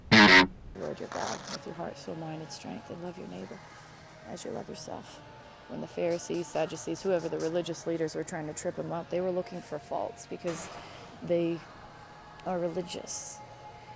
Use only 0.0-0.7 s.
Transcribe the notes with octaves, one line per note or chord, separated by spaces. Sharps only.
A2
G#2
F#2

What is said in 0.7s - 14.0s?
Lord your God with your heart, soul, mind, and strength, and love your neighbor as you love yourself. When the Pharisees, Sadducees, whoever the religious leaders were trying to trip him up, they were looking for faults because they are religious.